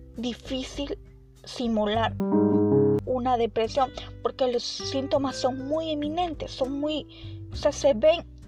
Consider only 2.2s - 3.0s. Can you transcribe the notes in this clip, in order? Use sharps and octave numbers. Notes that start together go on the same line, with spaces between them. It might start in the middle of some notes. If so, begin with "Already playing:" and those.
Already playing: G3
G#2
G#2
C#3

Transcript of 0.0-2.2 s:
difícil simular